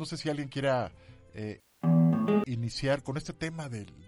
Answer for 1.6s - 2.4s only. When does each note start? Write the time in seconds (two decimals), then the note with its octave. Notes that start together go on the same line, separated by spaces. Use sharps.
1.83 E2
2.13 A2
2.28 G#3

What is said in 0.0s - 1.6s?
sé si alguien quiera eh,